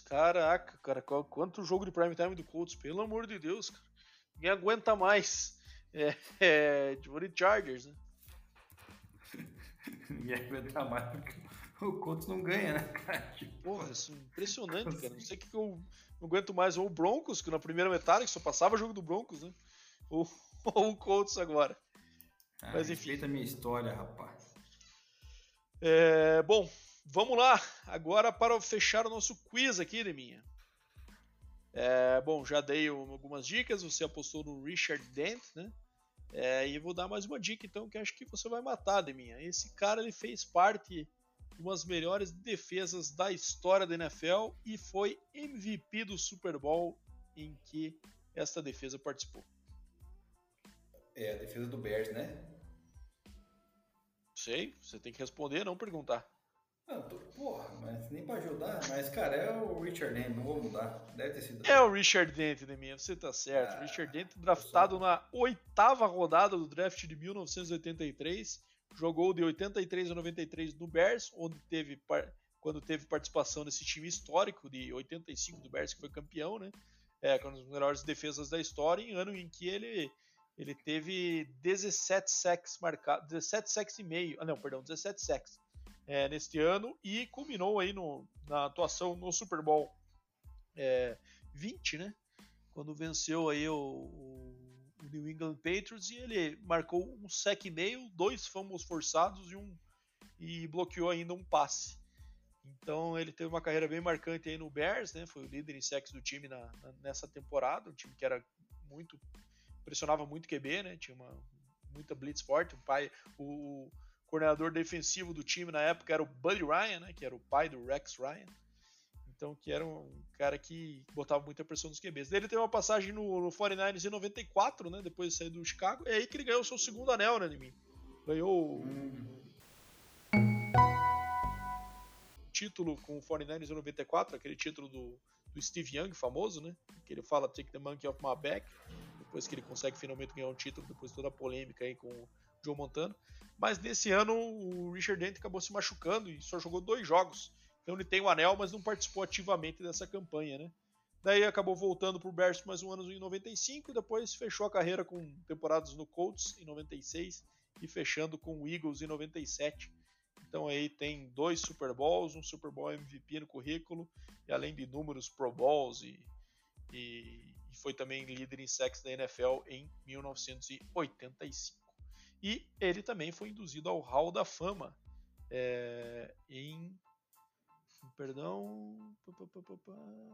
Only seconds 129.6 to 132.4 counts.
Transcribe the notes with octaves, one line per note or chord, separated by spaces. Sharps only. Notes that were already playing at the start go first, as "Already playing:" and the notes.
A#2 G#3 C#7
E2 B2 F#5 B5
G1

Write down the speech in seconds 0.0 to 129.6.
Caraca, cara, quanto jogo de prime time do Colts, pelo amor de Deus, cara. Ninguém aguenta mais. É, é de Chargers, né? Ninguém aguenta mais porque o Colts não ganha, né, cara? Porra, isso é impressionante, cara. Não sei o que, que eu não aguento mais. Ou o Broncos, que na primeira metade só passava jogo do Broncos, né? Ou, ou o Colts agora. Ah, Mas enfim. Respeita a minha história, rapaz. É, bom, vamos lá. Agora para fechar o nosso quiz aqui, Deminha. É, bom, já dei algumas dicas. Você apostou no Richard Dent, né? É, e vou dar mais uma dica então que acho que você vai matar de minha. Esse cara ele fez parte de umas melhores defesas da história da NFL e foi MVP do Super Bowl em que esta defesa participou. É a defesa do Bears, né? Sei, você tem que responder, não perguntar. Não, tô, porra, mas nem pra ajudar. Mas, cara, é o Richard Dent, não vou mudar. Deve ter sido. É o Richard Dent, Neminha, você tá certo. Ah, Richard Dent, draftado na oitava rodada do draft de 1983. Jogou de 83 a 93 no Bears, onde teve, quando teve participação nesse time histórico de 85 do Bears, que foi campeão, né? É, com as melhores defesas da história, em ano em que ele ele teve 17 sacks marcados, 17 sacks e meio, ah não, perdão, 17 sacks é, neste ano e culminou aí no, na atuação no Super Bowl é, 20, né? Quando venceu aí o, o, New England Patriots e ele marcou um sec e meio, dois fumbles forçados e um e bloqueou ainda um passe. Então ele teve uma carreira bem marcante aí no Bears, né? Foi o líder em sacks do time na, na, nessa temporada, um time que era muito pressionava muito QB, né? Tinha uma muita blitz forte. O pai, o, coordenador defensivo do time na época era o Buddy Ryan, né, que era o pai do Rex Ryan. Então, que era um cara que botava muita pressão nos QBs. Ele teve uma passagem no, no 49ers em 94, né, depois de sair do Chicago. É aí que ele ganhou o seu segundo anel, né, mim. Ganhou o